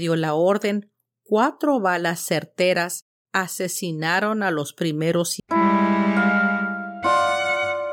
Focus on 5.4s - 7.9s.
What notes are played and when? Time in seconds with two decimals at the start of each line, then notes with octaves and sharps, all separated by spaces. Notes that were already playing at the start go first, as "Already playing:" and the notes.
5.51 G3 G#3 E4
6.16 F5
7.04 F4 D5 F#5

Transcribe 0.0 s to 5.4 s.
dio la orden, cuatro balas certeras asesinaron a los primeros